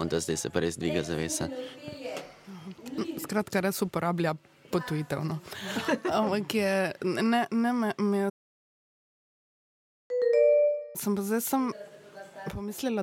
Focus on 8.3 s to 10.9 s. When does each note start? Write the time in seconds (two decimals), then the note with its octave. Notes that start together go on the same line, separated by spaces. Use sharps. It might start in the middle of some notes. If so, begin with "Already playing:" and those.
10.10 B4
10.22 A#4
10.33 D5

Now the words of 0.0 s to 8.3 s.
da zdaj se pa res dviga zavesa. Skratka, res uporablja potujitev. No. Ampak je, ne, ne, me, me,